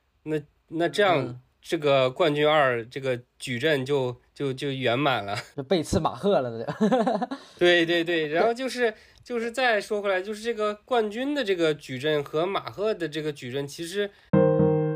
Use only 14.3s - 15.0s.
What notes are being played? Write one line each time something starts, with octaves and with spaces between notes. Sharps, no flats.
D#3 C5
D#3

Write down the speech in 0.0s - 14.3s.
那那这样这个冠军二这个矩阵就就就圆满了， 就背刺马赫了，那对对对，然后就是就是再说回来，就是这个冠军的这个矩阵和马赫的这个矩阵其实。